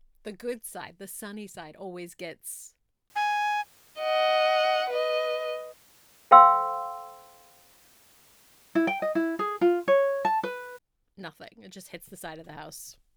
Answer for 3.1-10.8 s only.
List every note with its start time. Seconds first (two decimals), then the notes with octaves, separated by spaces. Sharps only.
3.16 G#5
3.99 D#5 F#5
4.89 B4 D#5
6.31 A4 C5 F5 G5 C6 E6
8.75 E4
8.87 G5
9.02 D#5
9.15 E4
9.39 G#4
9.61 F4
9.88 C#5
10.25 A5
10.43 B4